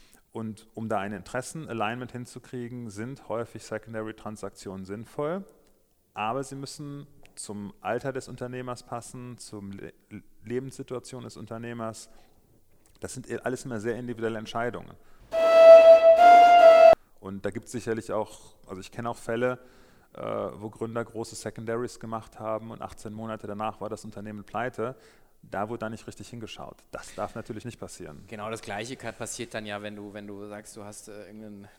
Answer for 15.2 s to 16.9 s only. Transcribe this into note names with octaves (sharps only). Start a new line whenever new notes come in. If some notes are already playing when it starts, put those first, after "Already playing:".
E5
F5
E5